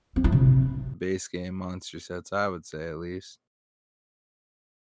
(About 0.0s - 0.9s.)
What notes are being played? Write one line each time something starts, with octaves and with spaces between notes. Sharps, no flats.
C4
E4
C3